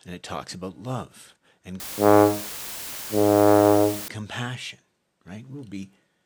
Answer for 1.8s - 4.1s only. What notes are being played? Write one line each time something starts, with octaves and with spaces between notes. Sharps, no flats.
G#2
G#2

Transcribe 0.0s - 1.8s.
And it talks about love and